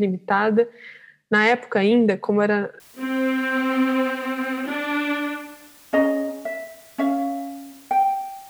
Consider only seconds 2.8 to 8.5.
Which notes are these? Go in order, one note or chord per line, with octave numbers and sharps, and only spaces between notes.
C4
D4
C#4 G#4 D#5 A#5
E5
C#4 E5 F5
G5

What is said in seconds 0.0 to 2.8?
limitada. Na época, ainda, como era